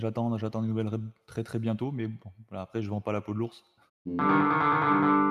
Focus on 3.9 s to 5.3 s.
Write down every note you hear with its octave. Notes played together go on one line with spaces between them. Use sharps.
F2
G2 D3
D#3
D3
D#3
D3
D#3
D3
G2 D#3
D3